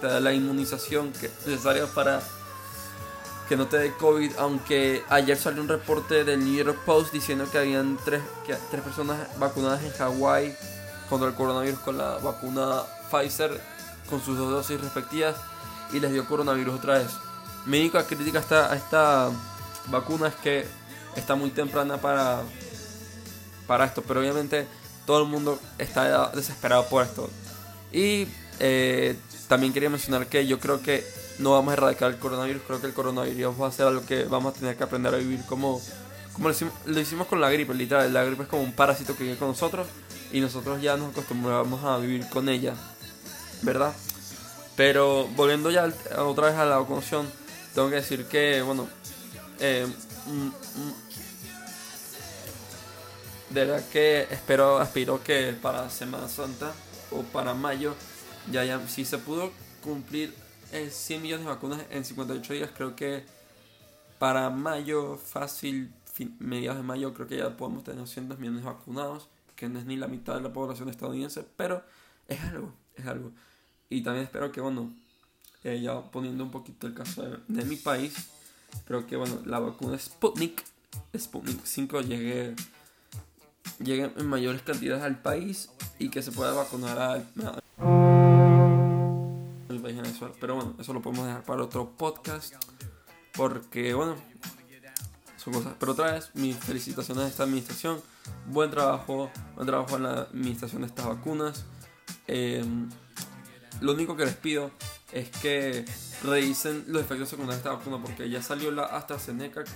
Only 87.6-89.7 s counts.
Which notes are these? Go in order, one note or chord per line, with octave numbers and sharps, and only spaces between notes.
C3 F3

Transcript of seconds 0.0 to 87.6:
te da la inmunización que es necesaria para que no te dé COVID, aunque ayer salió un reporte del New York Post diciendo que habían tres, que, tres personas vacunadas en Hawái contra el coronavirus con la vacuna Pfizer con sus dos dosis respectivas y les dio coronavirus otra vez. Mi única crítica a esta, vacuna es que está muy temprana para, para esto, pero obviamente todo el mundo está desesperado por esto. Y eh, también quería mencionar que yo creo que no vamos a erradicar el coronavirus, creo que el coronavirus va a ser algo que vamos a tener que aprender a vivir como como lo hicimos, lo hicimos con la gripe, literal. La gripe es como un parásito que vive con nosotros y nosotros ya nos acostumbramos a vivir con ella, ¿verdad? Pero volviendo ya otra vez a la vacunación, tengo que decir que, bueno, eh, mm, mm, de verdad que espero, aspiro que para Semana Santa o para mayo ya, ya si se pudo cumplir 100 eh, millones de vacunas en 58 días, creo que para mayo, fácil, mediados de mayo, creo que ya podemos tener 200 millones vacunados, que no es ni la mitad de la población estadounidense, pero es algo, es algo. Y también espero que, bueno, eh, ya poniendo un poquito el caso de, mi país, espero que, bueno, la vacuna Sputnik, Sputnik 5 llegue lleguen en mayores cantidades al país y que se pueda vacunar a,